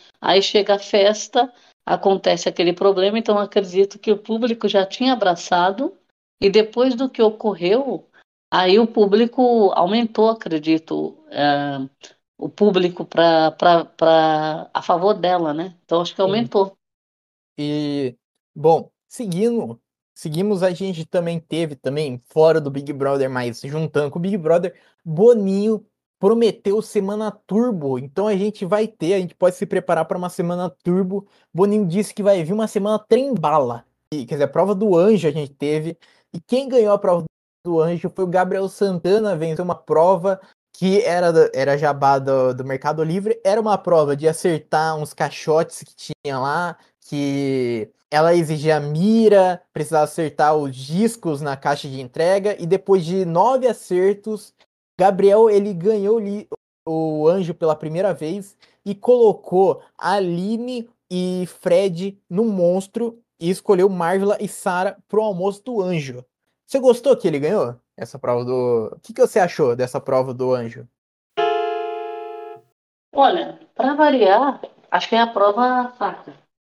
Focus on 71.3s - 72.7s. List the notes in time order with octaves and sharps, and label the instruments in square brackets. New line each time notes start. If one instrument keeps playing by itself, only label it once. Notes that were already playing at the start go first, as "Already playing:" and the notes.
[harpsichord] F4 G#4 A4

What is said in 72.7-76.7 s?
Olha, para variar, acho que é a prova fraca.